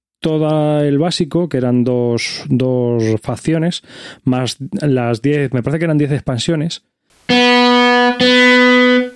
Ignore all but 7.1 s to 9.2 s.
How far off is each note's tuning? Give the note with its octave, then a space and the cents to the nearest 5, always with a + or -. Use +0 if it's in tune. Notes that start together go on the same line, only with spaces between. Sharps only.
B3 -15
B3 +15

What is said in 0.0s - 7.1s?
todo el básico, que eran dos, dos facciones, más las 10, me parece que eran 10 expansiones,